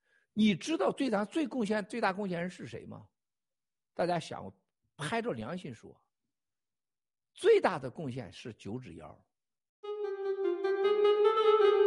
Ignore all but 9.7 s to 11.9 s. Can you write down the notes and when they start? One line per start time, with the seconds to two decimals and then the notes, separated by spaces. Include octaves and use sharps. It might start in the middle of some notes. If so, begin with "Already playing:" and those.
9.84 G#4
10.03 G4
10.24 G4
10.44 F4
10.64 G4
10.84 G#4
11.04 G#4
11.24 A4
11.37 A4
11.44 G#4
11.61 G4
11.64 G#4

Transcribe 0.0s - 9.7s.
你知道对咱最贡献、最大贡献人是谁吗？大家想，拍着良心说，最大的贡献是九指妖、